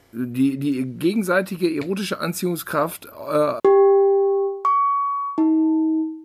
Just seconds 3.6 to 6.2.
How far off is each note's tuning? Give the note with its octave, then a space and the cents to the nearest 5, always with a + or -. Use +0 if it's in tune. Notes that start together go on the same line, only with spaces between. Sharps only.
G4 +10
C#6 +25
D#4 +35